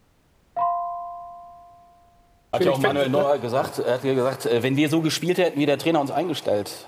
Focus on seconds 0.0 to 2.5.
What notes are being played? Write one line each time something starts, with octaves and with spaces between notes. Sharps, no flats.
F5 B5 C6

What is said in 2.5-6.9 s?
Hat ja auch Manuel Neuer gesagt, er hat ja gesagt, äh, wenn wir so gespielt hätten, wie der Trainer uns eingestellt